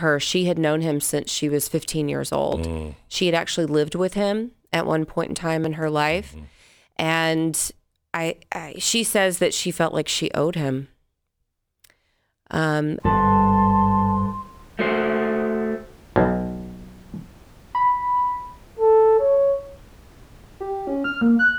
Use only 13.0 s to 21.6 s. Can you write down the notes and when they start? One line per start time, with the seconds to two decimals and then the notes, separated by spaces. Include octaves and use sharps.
13.04 G1 G#2 G3 A4 B4 A5 C6
14.79 A3 F#4 C5
16.16 B1
17.75 B5
18.79 A4
19.19 C#5
20.60 G4
20.87 C#4
21.04 F6
21.21 A#3
21.39 F#6